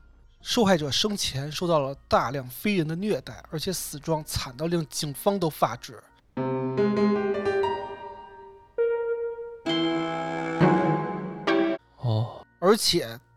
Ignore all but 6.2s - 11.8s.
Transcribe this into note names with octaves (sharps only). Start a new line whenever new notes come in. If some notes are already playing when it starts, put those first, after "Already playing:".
C3
G#3
G#3
G4
D5
G4
A#5
A#4
E3 E4 C6
D#3 F3 F#3 G#3
G3 E4 C#5 G5